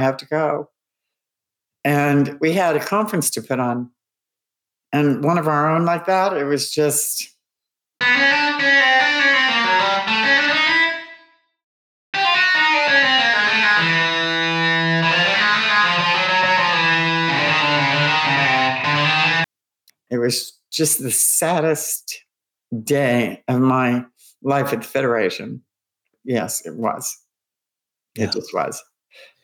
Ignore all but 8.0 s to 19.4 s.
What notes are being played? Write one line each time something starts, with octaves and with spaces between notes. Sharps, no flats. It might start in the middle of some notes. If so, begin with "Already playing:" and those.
B3
C#4
D4
C#4
C4
D4
C#4
C4
A#3
F#3
G3
A3
C#4
D4
D4
D#4
E4
G4
F4
F#4
D#4
D4
C#4
C4
A#3
G#3
A3
G#3
E3
E3
F3
G3
A3
G#3
A3
G#3
F3
F3
F#3
F#3
F#3
F3
E3
C#3
D3
D#3
D3
C#3
D3
D#3
C#3
C#3
C3
D3
D3
D#3
E3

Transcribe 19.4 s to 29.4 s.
it was just the saddest day of my life at the Federation. Yes, it was. Yeah. It just was.